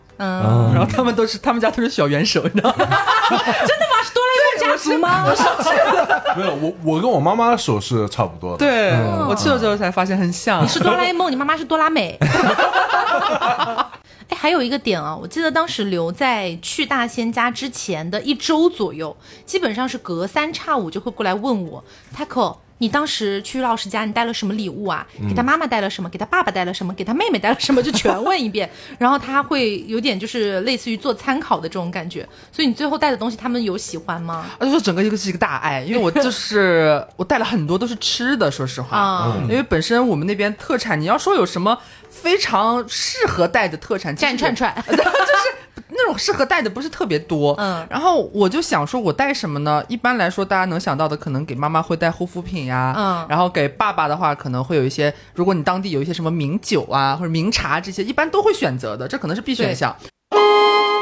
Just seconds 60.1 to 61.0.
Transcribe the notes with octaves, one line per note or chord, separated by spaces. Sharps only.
G#4 C6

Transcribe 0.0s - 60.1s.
嗯，然后他们都是他们家都是小元首，你知道吗？真的吗？是哆啦 A 梦家族吗？没有，我我跟我妈妈的手是差不多的。对我去了之后才发现很像。你是哆啦 A 梦，你妈妈是哆啦美。哎，还有一个点啊，我记得当时留在去大仙家之前的一周左右，基本上是隔三差五就会过来问我，Taco。你当时去老师家，你带了什么礼物啊？给他妈妈带了什么？给他爸爸带了什么？给他妹妹带了什么？就全问一遍， 然后他会有点就是类似于做参考的这种感觉。所以你最后带的东西，他们有喜欢吗？啊，就是整个一个是一个大爱，因为我就是我带了很多都是吃的，说实话，啊因为本身我们那边特产，你要说有什么非常适合带的特产，其实蘸串串， 就是那种适合带的不是特别多，嗯然后我就想说，我带什么呢？一般来说，大家能想到的，可能给妈妈会带护肤品呀，嗯然后给爸爸的话，可能会有一些，如果你当地有一些什么名酒啊或者名茶这些，一般都会选择的，这可能是必选项。